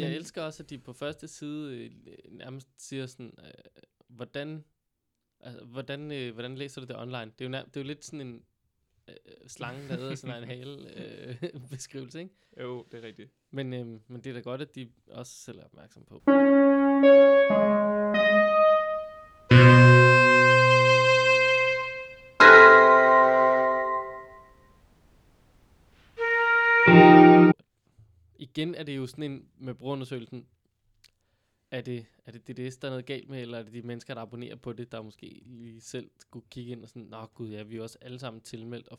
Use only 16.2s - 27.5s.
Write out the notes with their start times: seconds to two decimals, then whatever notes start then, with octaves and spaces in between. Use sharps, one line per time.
16.27 C#4
17.03 C#5
17.50 G#3
18.14 D#5
19.51 B2 C5
22.40 C3 A4 B4 G#5 C6 F6 A#6 B6
26.18 A#4
26.88 F3 D#4 G4